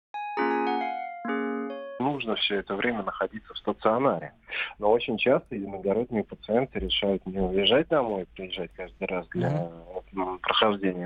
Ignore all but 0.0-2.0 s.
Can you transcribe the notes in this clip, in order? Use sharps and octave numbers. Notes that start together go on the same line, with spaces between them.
G#5
A#3 C#4 F4 G#4 A#5
G#5
F#5
F5
A#3 C#4 G#4
C#5